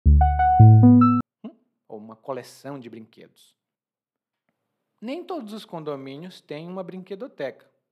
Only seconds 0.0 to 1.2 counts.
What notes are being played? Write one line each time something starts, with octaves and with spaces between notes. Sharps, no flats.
D2
F#5
F#5
A2
B3
E6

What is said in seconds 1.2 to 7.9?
hum? ou uma coleção de brinquedos. Nem todos os condomínios têm uma brinquedoteca,